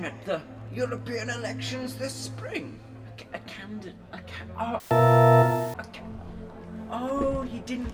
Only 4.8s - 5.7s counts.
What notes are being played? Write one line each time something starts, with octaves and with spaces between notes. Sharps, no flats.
B2 F4 A#4 E5 A5